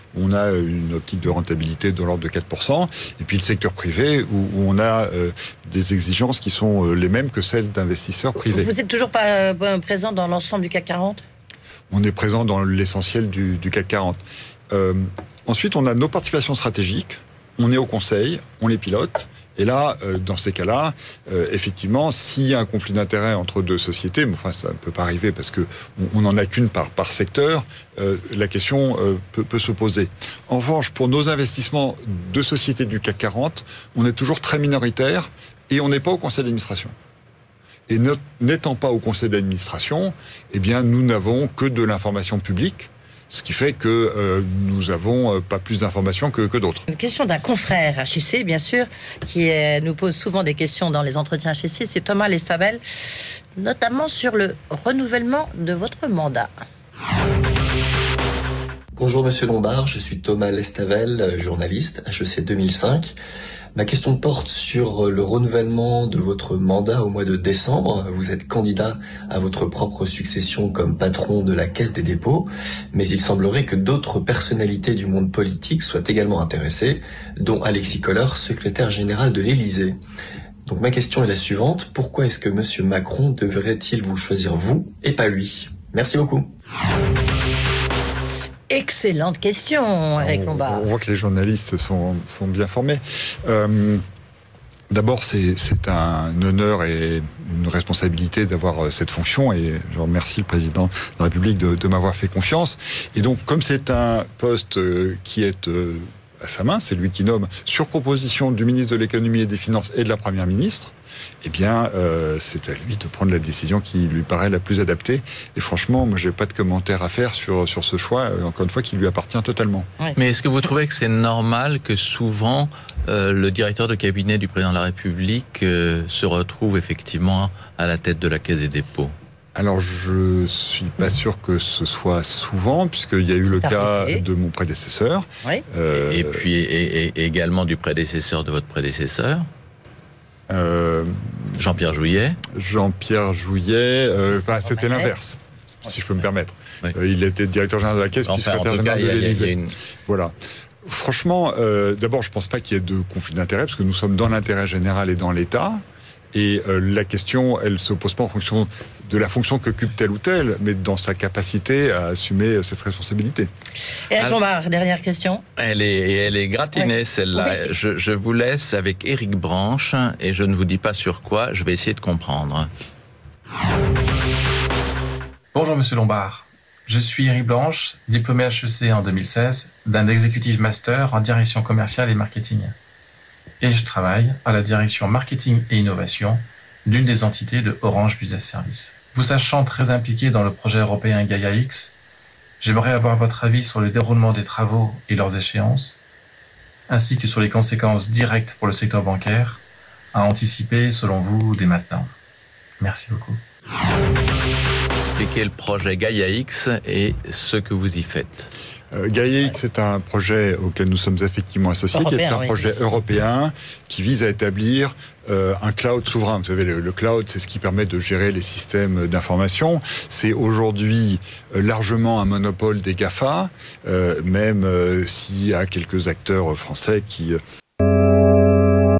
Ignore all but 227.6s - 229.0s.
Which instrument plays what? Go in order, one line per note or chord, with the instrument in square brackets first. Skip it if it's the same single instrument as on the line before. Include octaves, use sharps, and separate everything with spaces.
[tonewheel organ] F#2 G3 C4 G#4 D5 E5